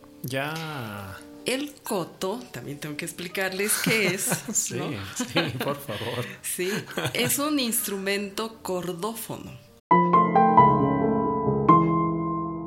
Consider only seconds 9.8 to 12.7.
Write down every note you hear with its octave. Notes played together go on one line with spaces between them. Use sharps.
F3 B5
A3 C6
A3 G5
C#2 B5
C#3
A3
A3
C#2
E3 C6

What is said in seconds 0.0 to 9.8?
Ya. El koto, también tengo que explicarles qué es. Sí, ¿no? sí, por favor. Sí, es un instrumento cordófono